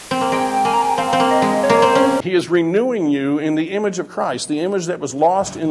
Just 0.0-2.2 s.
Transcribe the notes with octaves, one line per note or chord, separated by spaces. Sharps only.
C4
A#3
G#3 G5
A#3 G#5
A#5
G#5
G5
C4 F5
C4
A#3
D#5
G#3
C#5
A#3
C4 C5
C#4